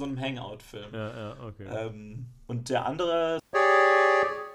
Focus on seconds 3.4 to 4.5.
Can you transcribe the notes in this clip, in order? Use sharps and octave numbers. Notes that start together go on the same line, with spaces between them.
G4 G#4 C#5 D5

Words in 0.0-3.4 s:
so einem Hangout-Film. Ja, ja, okay. Ähm, und der andere